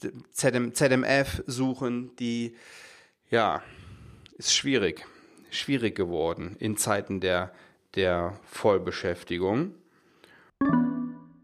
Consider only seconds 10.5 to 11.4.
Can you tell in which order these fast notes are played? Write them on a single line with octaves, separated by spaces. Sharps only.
C#4 D4 E3 B3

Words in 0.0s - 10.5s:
ZM, ZMF suchen, die, ja, ist schwierig, schwierig geworden in Zeiten der, der Vollbeschäftigung.